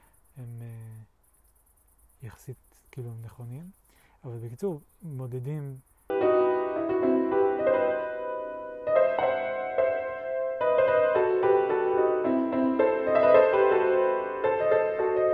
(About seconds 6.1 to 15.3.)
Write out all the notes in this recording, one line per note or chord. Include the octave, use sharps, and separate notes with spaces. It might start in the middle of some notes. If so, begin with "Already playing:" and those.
Already playing: E4 G4 B4
D#4 F#4
E4
F#4
C4 E4
G4 B4
D#5
C5
B4 D#5
D#5
C5 E5
F#5
C5 E5
C5 E5
B4 D#5
C5
B4 D#5
F#4 A4
G4 B4
F#4 A4
G4
D#4 F#4
C4 E4
C4 E4
A4 C5
D#5
E5
B4 D#5
A4 C5
G4 B4
F#4 A4
A4 C5
D#5
A4 C5
F#4 A4
D#5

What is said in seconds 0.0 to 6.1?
הם uh, יחסית כאילו נכונים. אבל בקיצור, מודדים,